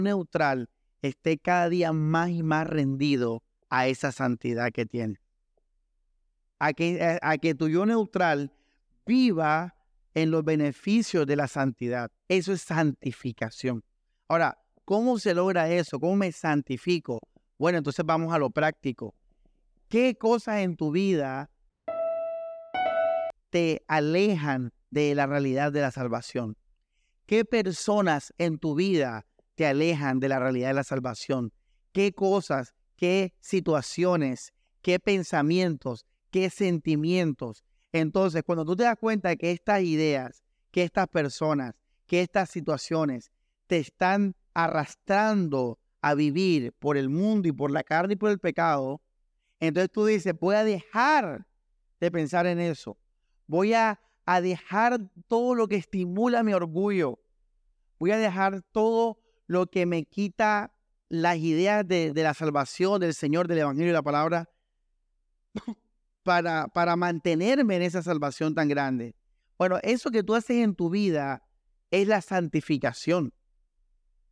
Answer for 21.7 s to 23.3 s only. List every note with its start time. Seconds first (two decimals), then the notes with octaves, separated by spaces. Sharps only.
21.88 E5
22.74 F#5
22.86 E5